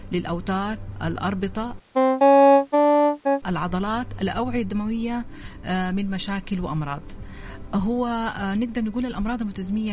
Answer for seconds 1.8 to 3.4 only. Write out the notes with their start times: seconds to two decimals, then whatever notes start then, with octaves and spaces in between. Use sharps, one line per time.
1.96 C4
2.21 C#4
2.73 D4
3.25 C#4